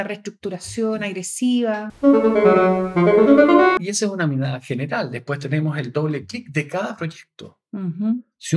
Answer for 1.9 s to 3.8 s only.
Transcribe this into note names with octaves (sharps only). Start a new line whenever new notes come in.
C#4
A3
A3
G#3
F#3
F#3
F3
G#3
A3
C#4
D4
F4
F#4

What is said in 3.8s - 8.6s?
Y esa es una mirada general. Después tenemos el doble clic de cada proyecto. Si